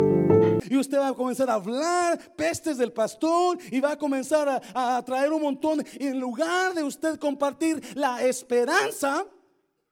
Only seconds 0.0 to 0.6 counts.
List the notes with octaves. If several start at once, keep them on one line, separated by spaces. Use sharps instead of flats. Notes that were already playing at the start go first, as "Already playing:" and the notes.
Already playing: G1 G2 D3 G4 A4
F3
A2 A4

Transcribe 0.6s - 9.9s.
Y usted va a comenzar a hablar pestes del pastor y va a comenzar a, traer un montón. En lugar de usted compartir la esperanza,